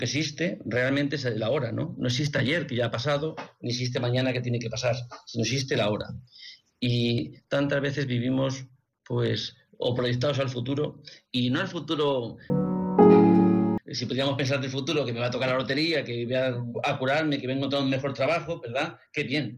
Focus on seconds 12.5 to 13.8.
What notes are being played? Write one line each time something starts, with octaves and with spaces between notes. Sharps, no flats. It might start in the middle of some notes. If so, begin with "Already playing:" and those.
Already playing: D3 F#3 B3
A2 F#3 A3 C#4 G#4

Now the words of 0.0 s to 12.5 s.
que existe, realmente es el ahora, ¿no? No existe ayer, que ya ha pasado, ni existe mañana, que tiene que pasar, sino existe el ahora. Y tantas veces vivimos, pues, o proyectados al futuro, y no al futuro,